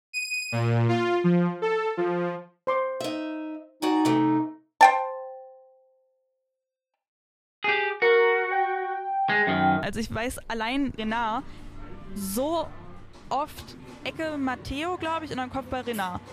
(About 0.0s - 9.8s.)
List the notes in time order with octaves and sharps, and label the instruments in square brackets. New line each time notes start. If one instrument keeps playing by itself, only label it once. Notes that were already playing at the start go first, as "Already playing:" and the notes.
[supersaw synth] D#7
A#2
F4
F3
A4
F3
[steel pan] C5 C6 D6
[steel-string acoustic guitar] D#4 E5
[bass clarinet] D#4 [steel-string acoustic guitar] F#4 D5 G#5
[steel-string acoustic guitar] C3 E3 A3
[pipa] C5 G5 A5
[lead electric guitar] G4 G#4
[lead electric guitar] F#4 [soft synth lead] A#4
[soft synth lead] G5
[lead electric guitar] G#3
F#2 D#3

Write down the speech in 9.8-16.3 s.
Also ich weiß allein Renard so oft Ecke Matteo, glaube ich, und dann Kopf bei Renard.